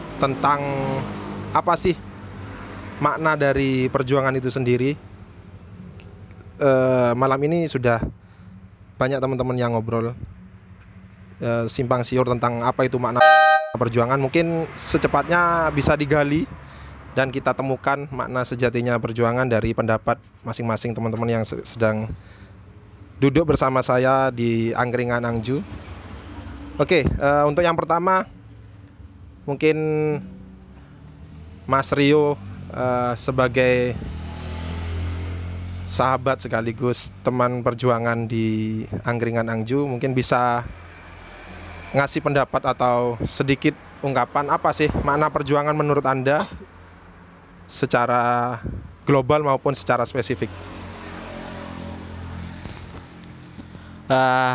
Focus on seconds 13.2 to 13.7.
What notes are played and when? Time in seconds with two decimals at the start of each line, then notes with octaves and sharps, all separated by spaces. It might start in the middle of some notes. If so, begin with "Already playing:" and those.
Already playing: D#5 G5